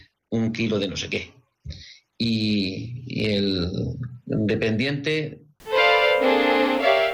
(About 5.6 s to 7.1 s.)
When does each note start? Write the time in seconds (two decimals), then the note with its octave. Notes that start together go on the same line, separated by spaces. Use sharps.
5.72 A4 B4 C5 D5 F5
6.20 A#3 C4 D4 G#4 A4
6.80 G4 A#4 C#5 D5 E5 F5